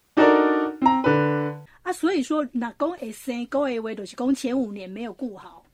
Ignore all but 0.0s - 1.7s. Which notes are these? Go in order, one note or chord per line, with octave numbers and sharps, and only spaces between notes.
D4 D#4 F#4 A4 A#4 D5
C4 A#5
D3 B4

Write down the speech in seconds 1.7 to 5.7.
啊，所以说那公会生沟的话，就是公前五年没有顾好。